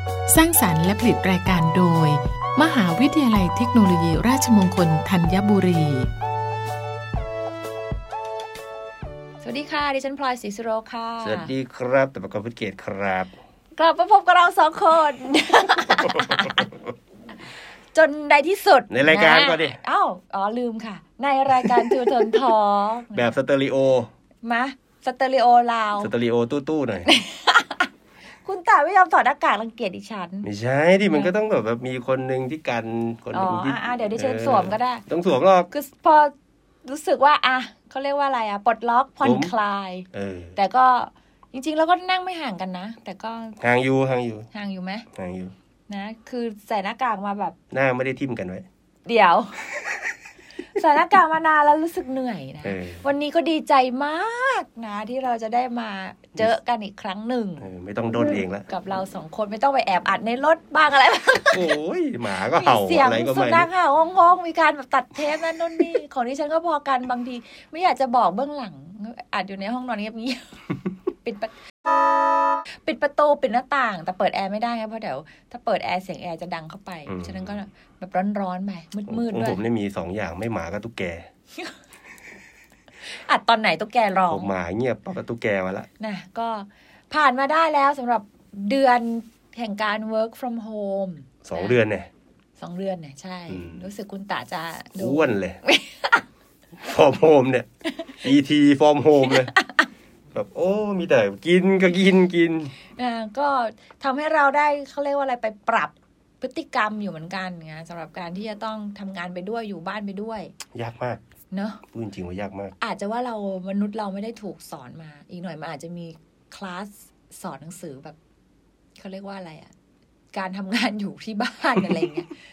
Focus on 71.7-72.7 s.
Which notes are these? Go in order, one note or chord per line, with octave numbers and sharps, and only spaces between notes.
C#4 E4 D#5 A5